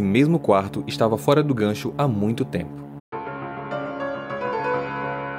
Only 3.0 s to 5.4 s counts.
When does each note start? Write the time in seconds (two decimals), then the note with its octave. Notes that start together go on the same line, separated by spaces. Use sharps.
3.12 C#2 A4
3.26 C#3
3.42 C#2
3.57 C#3
3.71 C#3 D5
3.86 C#3
4.00 C#2 C#5
4.14 C#2
4.30 C#2 C#5
4.41 C#2 B4
4.53 A4
4.59 C#3
4.64 B4
4.73 C#2
4.88 C#3
5.03 C#3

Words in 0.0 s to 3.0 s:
mesmo quarto estava fora do gancho há muito tempo.